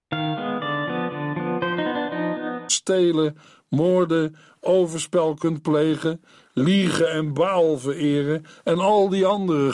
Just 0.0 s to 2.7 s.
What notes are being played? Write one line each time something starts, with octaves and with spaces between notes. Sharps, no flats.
D#3 F5
G#3 B3
D3 D5
F3 B3
D3
F3 B3
F3 C5
D#4
B3
D4
F3 D#4
B3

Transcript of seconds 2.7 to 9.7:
stelen, moorden, overspel kunt plegen, liegen en baal vereren en al die andere